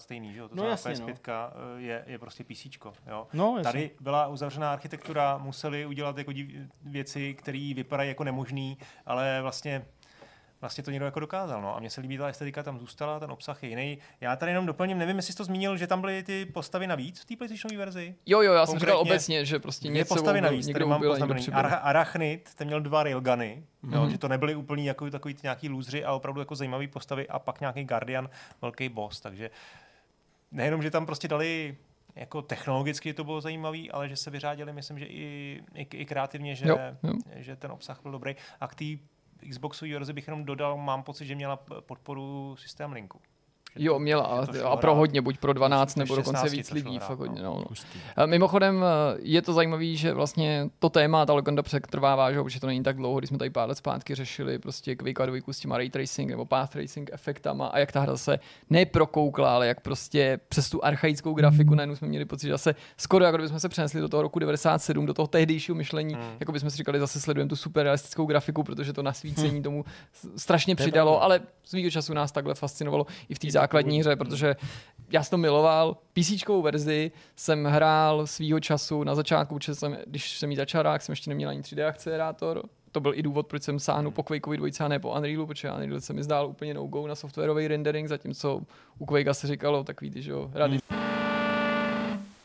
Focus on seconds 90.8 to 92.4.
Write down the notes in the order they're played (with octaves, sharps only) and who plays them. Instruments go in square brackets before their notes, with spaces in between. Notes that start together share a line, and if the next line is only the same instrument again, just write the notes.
[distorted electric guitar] G#3 A#3 [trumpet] D4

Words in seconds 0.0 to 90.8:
stejný, že jo? To no jasně, PS5 no. je, je prostě PC PC. Jo. No. Tady byla uzavřená architektura, museli udělat jako div- věci, které vypadají jako nemožný, ale vlastně vlastně to někdo jako dokázal. No. A mně se líbí ta estetika, tam zůstala, ten obsah je jiný. Já tady jenom doplním, nevím, jestli jsi to zmínil, že tam byly ty postavy navíc v té PlayStationové verzi. Jo, jo, já jsem říkal Konkrétně obecně, že prostě něco postavy navíc, tady někdo mám ubil a někdo poznamenaný. přibyl. Ara- Arachnid, ten měl dva railguny, mm-hmm. jo, Mhm. že to nebyly úplně jako takový ty nějaký lůzři, a opravdu jako zajímavý postavy a pak nějaký Guardian, velký boss, takže nejenom, že tam prostě dali jako technologicky to bylo zajímavý, ale že se vyřádili, myslím, že i, i, i kreativně, že, Jo, jo. že ten obsah byl dobrý. A k té Xboxové verzi bych jenom dodal, mám pocit, že měla podporu systém linku. Jo, měla a, a pro hodně, buď pro 12 Myslím, nebo dokonce 16 víc lidí. hrát, Fakt hodně, no. no. A Mimochodem eh, je to zajímavé, že vlastně to téma, ta legenda přetrvává, že, protože to není tak dlouho, když jsme tady pár let zpátky řešili prostě Quake a dvojku s těma ray tracing nebo path tracing efektama a jak ta hra se neprokoukla, ale jak prostě přes tu archaickou grafiku najednou jsme měli pocit, že zase skoro jako kdybychom se přenesli do toho roku 97, do toho tehdejšího myšlení, Hmm. jako bychom si říkali, zase sledujeme tu super realistickou grafiku, protože to nasvícení tomu s- strašně přidalo, ale svýho času nás takhle fascinovalo i v té základní hře, protože já jsem to miloval. PC verzi jsem hrál svýho času na začátku, jsem, když jsem jí začal hrát, jsem ještě neměl ani 3D akcelerátor. To byl i důvod, proč jsem sáhnul po Quakeovi dvojce a ne po Unrealu, protože Unreal se mi zdál úplně no-go na softwarový rendering, zatímco u Quakea se říkalo takový ty, že jo, rady Hmm.